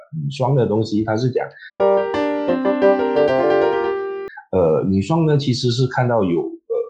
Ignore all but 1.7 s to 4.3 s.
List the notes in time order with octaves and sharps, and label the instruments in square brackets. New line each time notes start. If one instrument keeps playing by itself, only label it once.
[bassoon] G3 [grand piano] A#4
[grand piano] G4
D4
[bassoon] F3 [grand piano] C4
[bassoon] G3 [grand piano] D4
[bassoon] G3 [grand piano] G4
[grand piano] A#4
[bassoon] D3 [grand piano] G4
[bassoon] C3 [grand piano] G4
[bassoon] D3 [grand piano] F4
[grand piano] G4
A#4
G4
G4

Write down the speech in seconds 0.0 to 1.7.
女双的东西。他是讲，